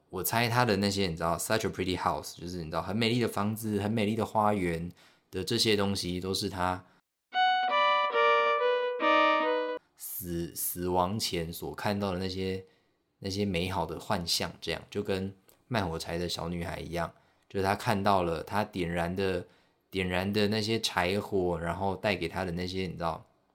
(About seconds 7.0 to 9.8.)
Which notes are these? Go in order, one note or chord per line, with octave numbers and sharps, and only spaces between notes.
F#5
D5 B5
A#4 D5
B4
D#4 D5
B4